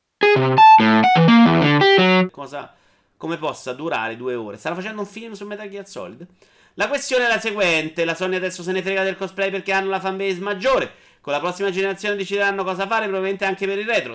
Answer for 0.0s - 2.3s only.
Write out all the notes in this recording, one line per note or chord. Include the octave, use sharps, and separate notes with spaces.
G#4
C3
A5
A2
F#5
E3
A#3
E2
D3
G4
F#3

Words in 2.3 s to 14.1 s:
Cosa, come possa durare due ore. Stanno facendo un film su Metal Gear Solid? La questione è la seguente: la Sony adesso se ne frega del cosplay perché hanno la fanbase maggiore. Con la prossima generazione decideranno cosa fare, probabilmente anche per il retro.